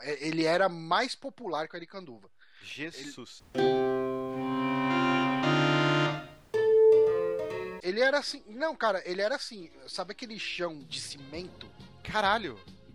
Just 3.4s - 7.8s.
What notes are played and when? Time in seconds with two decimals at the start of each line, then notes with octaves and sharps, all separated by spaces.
3.55 C3 G4
4.35 C#3 C4
4.90 F4
5.43 D3 D#4 F4
6.54 A4
6.92 D4
7.07 F3
7.39 D#4
7.50 F#3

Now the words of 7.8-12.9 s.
Ele era assim. Não, cara, ele era assim. Sabe aquele chão de cimento? Caralho.